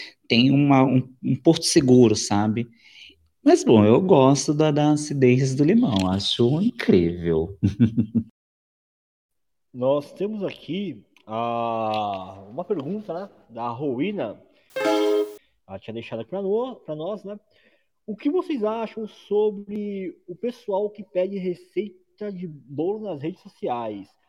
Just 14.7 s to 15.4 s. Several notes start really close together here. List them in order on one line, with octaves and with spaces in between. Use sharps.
C5 G#4 D#4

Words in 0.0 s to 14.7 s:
tem uma, um, um porto seguro, sabe? Mas bom, eu gosto da, da acidez do limão, acho incrível. Nós temos aqui uh, uma pergunta né, da Rowena,